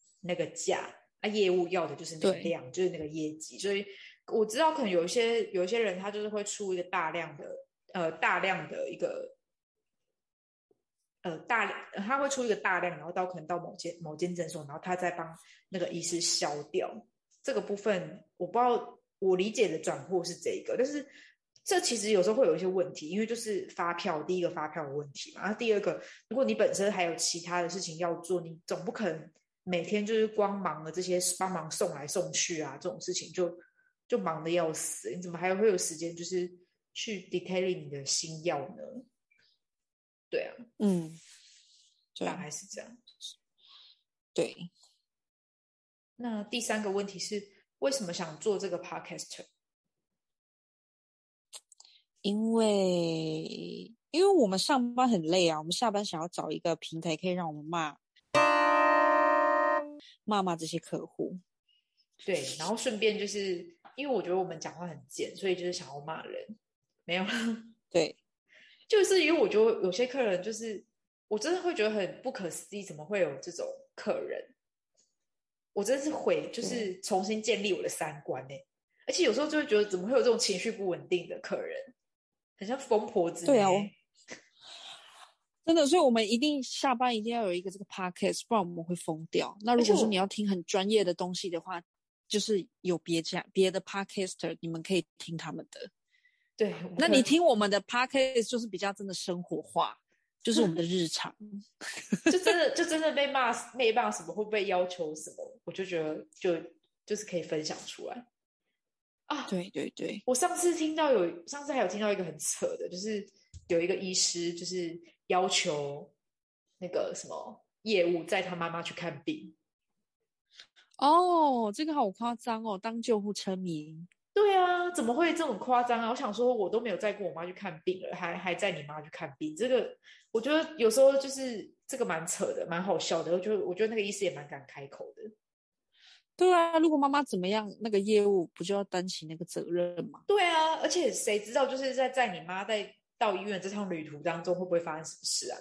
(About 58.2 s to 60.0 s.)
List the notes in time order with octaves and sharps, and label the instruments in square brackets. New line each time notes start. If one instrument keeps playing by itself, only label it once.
[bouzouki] D4 [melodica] D#4 F4 D#5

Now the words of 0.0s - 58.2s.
那个价，啊，业务要的就是那个量，就是那个业绩。所以我知道可能有一些有一些人他就是会出一个大量的呃大量的一个。呃，大量他会出一个大量，然后到可能到某间某间诊所，然后他再帮那个医师消掉这个部分。我不知道我理解的转货是这个，但是这其实有时候会有一些问题，因为就是发票第一个发票的问题嘛，然后第二个，如果你本身还有其他的事情要做，你总不可能每天就是光忙了这些帮忙送来送去啊这种事情就就忙得要死，你怎么还会有时间就是 去 detailing 你的新药呢？对啊，嗯，对大概是这样。对，那第三个问题是，为什么想做这个 podcaster？因为因为我们上班很累啊，我们下班想要找一个平台可以让我们骂